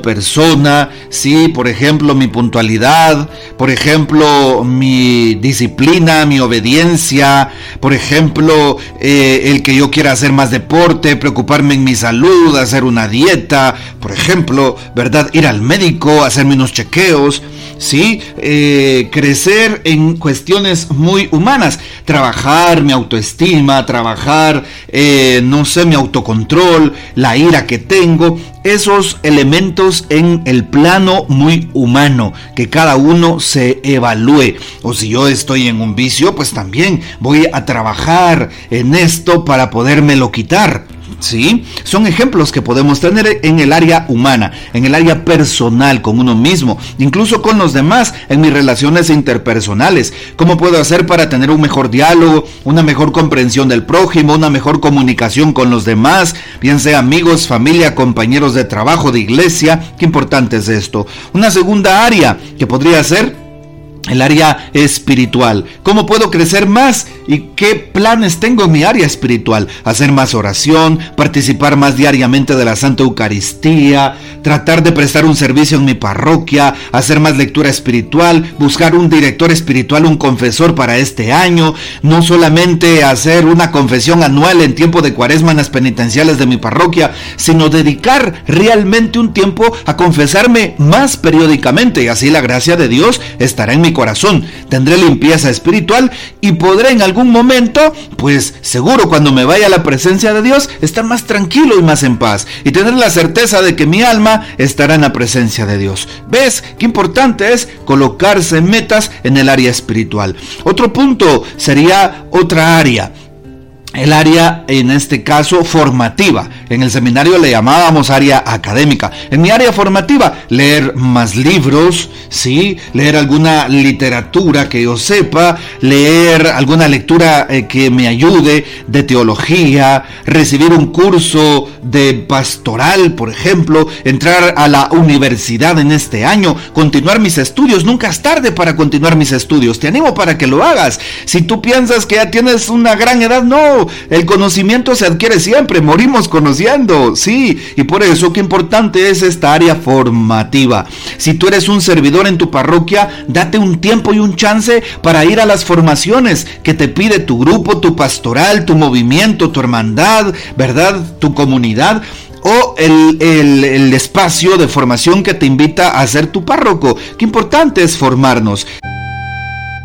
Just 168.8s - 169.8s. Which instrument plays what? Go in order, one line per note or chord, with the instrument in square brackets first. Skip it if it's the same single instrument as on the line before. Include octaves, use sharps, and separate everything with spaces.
[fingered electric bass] E2 B2 G3 D4 [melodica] G5